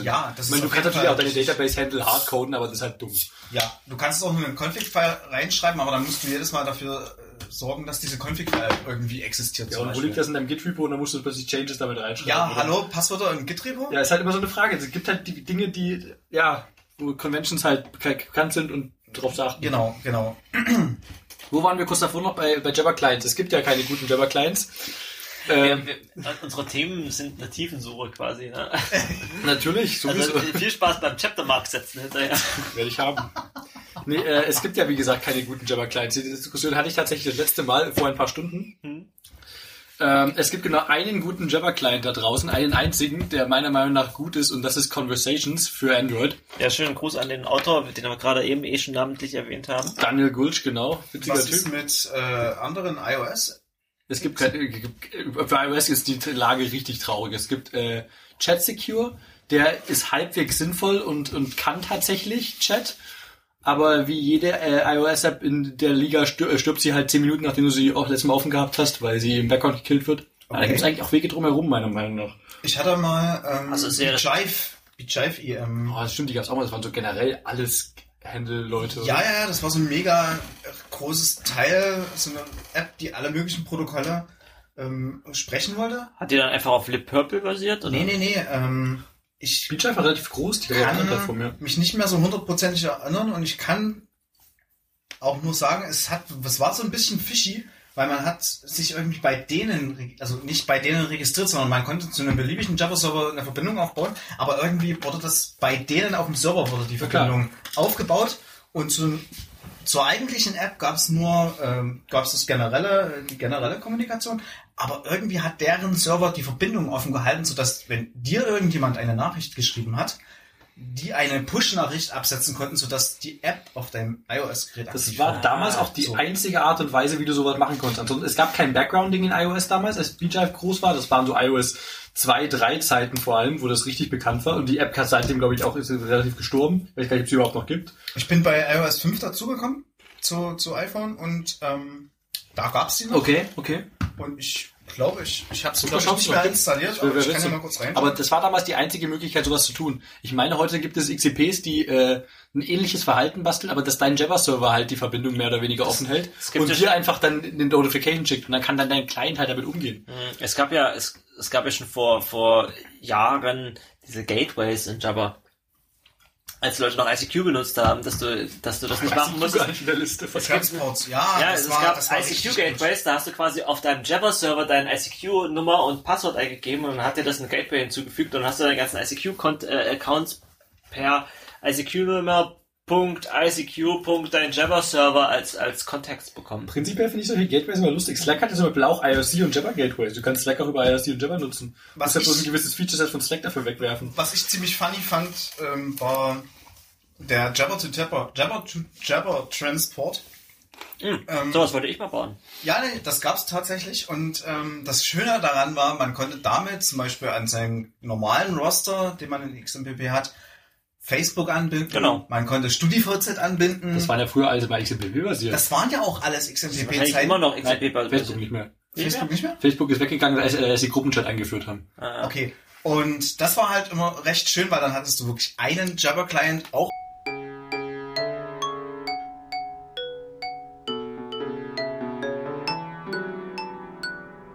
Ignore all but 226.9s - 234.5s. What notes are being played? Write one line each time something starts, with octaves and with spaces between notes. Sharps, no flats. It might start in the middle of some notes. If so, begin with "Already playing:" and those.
Already playing: F#5
C#3 G5
C#3 G5
D3 E5
C#6
F#5
F#5
B4
F#5
B2 A4
B2
A4
C#3
B2
C#3 E5
B2
C#3 C#5
D3
E3 A5
G3
F#3 F#6
A5
F#6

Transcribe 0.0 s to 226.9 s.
ja, das ich meine, ist du kannst natürlich auch deine. Database-Handle hardcoden, aber das ist halt dumm. Ja, du kannst es auch nur in einen Config-File reinschreiben, aber dann musst du jedes Mal dafür sorgen, dass diese Config-File irgendwie existiert. Ja, und wo liegt das in deinem Git-Repo und dann musst du plötzlich Changes damit reinschreiben. Ja, oder? hallo, Passwörter im Git-Repo? Ja, ist halt immer so eine Frage. Es gibt halt die Dinge, die, ja, wo Conventions halt bek- bekannt sind und drauf achten. Genau, genau. Wo waren wir kurz davor noch bei, bei Jabber Clients? Es gibt ja keine guten Jabber Clients. Ähm, Wir, wir, unsere Themen sind eine Tiefensuche quasi. Ne? natürlich, sowieso. Also viel Spaß beim Chaptermark setzen hinterher. Werde ich haben. Nee, äh, es gibt ja wie gesagt keine guten Java Clients. Diese Diskussion hatte ich tatsächlich das letzte Mal vor ein paar Stunden. Hm. Ähm, es gibt genau einen guten Java Client da draußen, einen einzigen, der meiner Meinung nach gut ist und das ist Conversations für Android. Ja, schönen Gruß an den Autor, den wir gerade eben eh schon namentlich erwähnt haben. Daniel Gulch, genau, witziger Was Typ. ist mit äh, anderen iOS? Es gibt kein, äh, für iOS ist die Lage richtig traurig. Es gibt äh, Chat Secure, der ist halbwegs sinnvoll und, und kann tatsächlich Chat. Aber wie jede äh, iOS-App in der Liga stir äh, stirbt sie halt 10 Minuten, nachdem du sie auch letztes Mal offen gehabt hast, weil sie im Background gekillt wird. Aber Da Okay. gibt es eigentlich auch Wege drumherum, meiner Meinung nach. Ich hatte mal ähm, Also sehr- Jive, Jive EM. Oh, das stimmt, die gab's auch mal. Das waren so generell alles Handle-Leute. Ja, ja, ja, das war so ein mega großes Teil, so eine App, die alle möglichen Protokolle ähm, sprechen wollte. Hat die dann einfach auf Lip Purple basiert? Oder? Nee, nee, nee, ähm, ich Speech war relativ groß, die kann Plattform, ja. mich nicht mehr so hundertprozentig erinnern und ich kann auch nur sagen, es hat, es war so ein bisschen fishy, weil man hat sich irgendwie bei denen, also nicht bei denen registriert, sondern man konnte zu einem beliebigen Java-Server eine Verbindung aufbauen, aber irgendwie wurde das bei denen auf dem Server wurde die Ja. Verbindung aufgebaut und zu, zur eigentlichen App gab es nur, ähm, gab es das generelle, die generelle Kommunikation, aber irgendwie hat deren Server die Verbindung offen gehalten, sodass wenn dir irgendjemand eine Nachricht geschrieben hat, die eine Push-Nachricht absetzen konnten, sodass die App auf deinem iOS-Gerät Das aktiv war damals auch die So. einzige Art und Weise, wie du sowas machen konntest. Ansonsten, es gab kein Background-Ding in iOS damals, als BeeJive groß war. Das waren so iOS 2, 3 Zeiten vor allem, wo das richtig bekannt war. Und die App hat seitdem, glaube ich, auch ist relativ gestorben. Ich weiß gar nicht, ob sie überhaupt noch gibt. Ich bin bei iOS 5 dazugekommen zu, zu iPhone und ähm, da gab's die noch. Okay, okay. Und ich glaube, ich, ich habe Super, glaub nicht mehr installiert, aber ich kann ja mal kurz rein. Aber das war damals die einzige Möglichkeit, sowas zu tun. Ich meine, heute gibt es XCPs, die äh, ein ähnliches Verhalten basteln, aber dass dein Java-Server halt die Verbindung mehr oder weniger offen hält und dir einfach dann eine Notification schickt und dann kann dann dein Client halt damit umgehen. Es gab ja, es, es gab ja schon vor, vor Jahren diese Gateways in Java. Als die Leute noch ICQ benutzt haben, dass du, dass du das nicht machen musstest. in der Liste. es gab Sports. Ja, Ja, das es war, gab. ICQ-Gateways, da hast du quasi auf deinem Java-Server deine ICQ-Nummer und Passwort eingegeben und dann hat dir das ein Gateway hinzugefügt und dann hast du deine ganzen ICQ-Accounts per ICQ-Nummer Punkt ICQ Punkt dein Java-Server als, als Kontext bekommen. Prinzipiell finde ich solche Gateways immer lustig. Slack hat ja zum Beispiel auch IRC und Java Gateways. Du kannst Slack auch über IRC und Java nutzen. Was du ich- ein gewisses Feature-Set von Slack dafür wegwerfen. Was ich ziemlich funny fand, ähm, war der Jabber to Jabber, Jabber to Jabber Transport. Ähm, Sowas wollte ich mal bauen. Ja, nee, das gab's tatsächlich. Und ähm, das Schöne daran war, man konnte damit zum Beispiel an seinem normalen Roster, den man in XMPP hat, Facebook anbinden. Genau. Man konnte StudiVZ anbinden. Das waren ja früher alles bei XMPP basiert. Das waren ja auch alles XMPP-Zeiten. immer noch Nein, XMP Facebook nicht mehr. Facebook nicht mehr? Facebook ist weggegangen, als, äh, als sie Gruppenchat eingeführt haben. Okay. Und das war halt immer recht schön, weil dann hattest du wirklich einen Jabber-Client auch